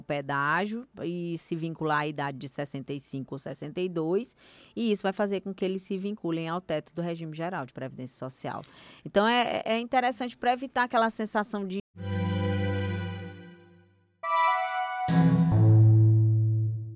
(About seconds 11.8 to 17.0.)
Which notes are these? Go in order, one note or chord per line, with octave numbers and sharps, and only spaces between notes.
G2 F3 B4 G5 B5 F#6
E5 B5 D6
F#5
F2 B2 E3
A2